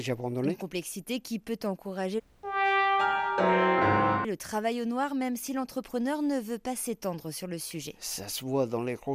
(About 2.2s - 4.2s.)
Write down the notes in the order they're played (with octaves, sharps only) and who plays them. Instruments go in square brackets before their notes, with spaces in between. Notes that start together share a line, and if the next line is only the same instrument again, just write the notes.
[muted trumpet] G4
[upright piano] G#5 A#5 F6
[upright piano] F#3 E4 [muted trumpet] C4
[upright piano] C#2 G#2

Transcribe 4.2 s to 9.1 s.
le travail au noir, même si l'entrepreneur ne veut pas s'étendre sur le sujet. Ça se voit dans les gros